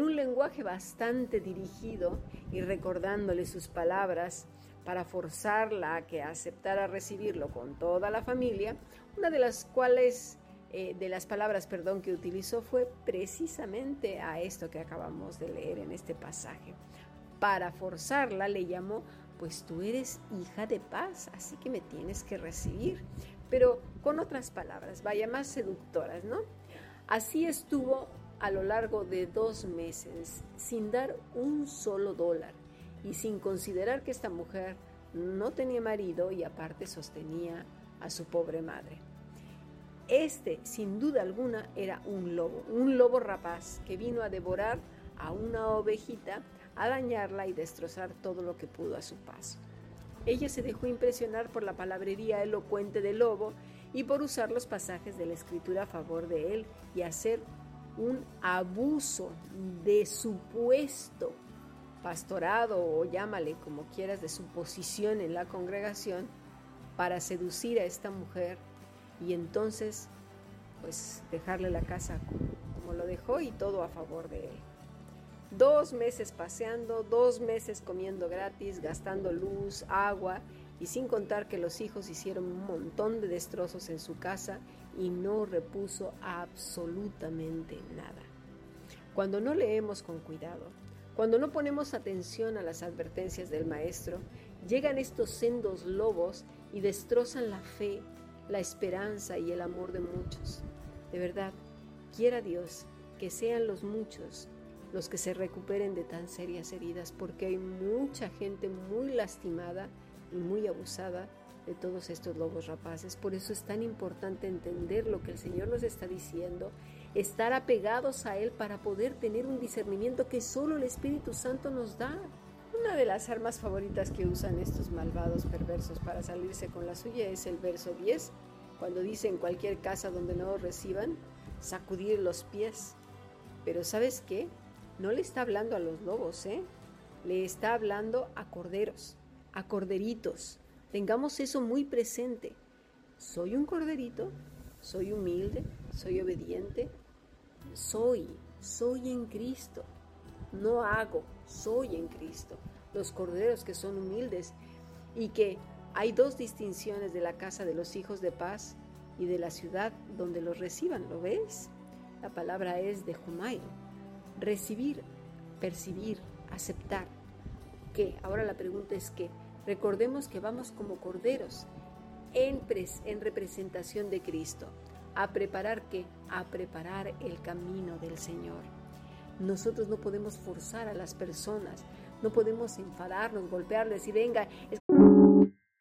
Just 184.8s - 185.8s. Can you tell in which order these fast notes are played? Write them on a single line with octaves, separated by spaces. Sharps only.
F#4 D4 C#4 G3 G#4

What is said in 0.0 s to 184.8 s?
un lenguaje bastante dirigido y recordándole sus palabras, para forzarla a que aceptara recibirlo con toda la familia, una de las cuales eh, de las palabras, perdón, que utilizó fue precisamente a esto que acabamos de leer en este pasaje. Para forzarla le llamó, pues tú eres hija de paz, así que me tienes que recibir. Pero con otras palabras, vaya más seductoras, ¿no? Así estuvo a lo largo de dos meses, sin dar un solo dólar y sin considerar que esta mujer no tenía marido y aparte sostenía a su pobre madre. Este, sin duda alguna, era un lobo, un lobo rapaz que vino a devorar a una ovejita a dañarla y destrozar todo lo que pudo a su paso. Ella se dejó impresionar por la palabrería elocuente del lobo y por usar los pasajes de la escritura a favor de él y hacer un abuso de su puesto pastorado o llámale como quieras de su posición en la congregación para seducir a esta mujer y entonces pues dejarle la casa como, lo dejó y todo a favor de él. Dos meses paseando, dos meses comiendo gratis, gastando luz, agua y sin contar que los hijos hicieron un montón de destrozos en su casa y no repuso absolutamente nada. Cuando no leemos con cuidado, cuando no ponemos atención a las advertencias del Maestro, llegan estos sendos lobos y destrozan la fe, la esperanza y el amor de muchos. De verdad, quiera Dios que sean los muchos los que se recuperen de tan serias heridas, porque hay mucha gente muy lastimada y muy abusada de todos estos lobos rapaces. Por eso es tan importante entender lo que el Señor nos está diciendo, estar apegados a Él para poder tener un discernimiento que solo el Espíritu Santo nos da. Una de las armas favoritas que usan estos malvados perversos para salirse con la suya es el verso 10, cuando dice en cualquier casa donde no reciban, sacudir los pies. Pero ¿sabes qué? No le está hablando a los lobos, ¿eh? Le está hablando a corderos, a corderitos. Tengamos eso muy presente. Soy un corderito, soy humilde, soy obediente, soy, soy en Cristo. No hago, soy en Cristo. Los corderos que son humildes y que hay dos distinciones de la casa de los hijos de paz y de la ciudad donde los reciban, ¿lo ves? La palabra es de Jumai. Recibir, percibir, aceptar. ¿Qué? Ahora la pregunta es que recordemos que vamos como corderos en, en representación de Cristo. ¿A preparar qué? A preparar el camino del Señor. Nosotros no podemos forzar a las personas, no podemos enfadarnos, golpearles, decir, venga, es